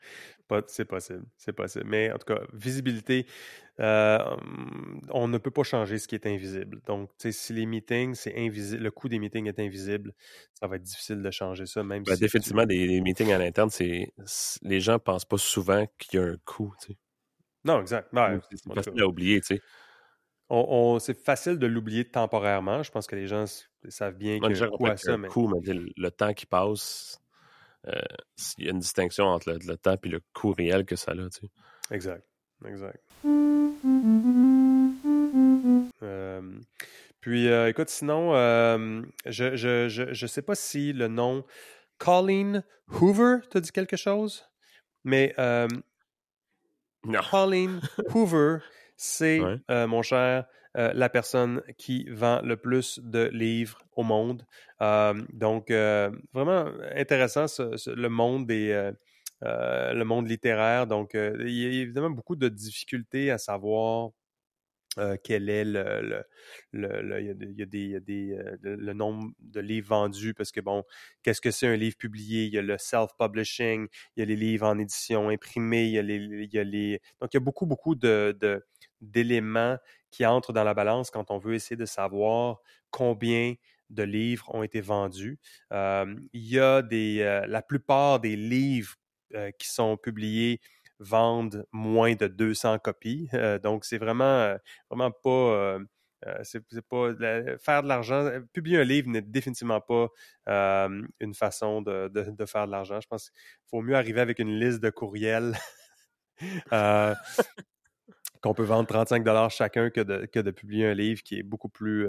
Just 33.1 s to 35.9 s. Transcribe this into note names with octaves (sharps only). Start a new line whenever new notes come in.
D4
C4
A3
B3
B3
C4
D4
C4
B3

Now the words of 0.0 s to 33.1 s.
c'est possible, c'est possible. Mais en tout cas, visibilité, euh, on ne peut pas changer ce qui est invisible. Donc, si les meetings, c'est invisible, le coût des meetings est invisible, ça va être difficile de changer ça, même ben, si Définitivement, des, meetings à l'interne, c'est les gens pensent pas souvent qu'il y a un coût. Non, exact. c'est facile à oublier, tu sais. On, c'est facile de l'oublier temporairement. Je pense que les gens savent bien qu'il y a un coût à ça. Mais... Le temps qui passe, il y a une distinction entre le, temps et le coût réel que ça a. Tu sais. Exact. Exact.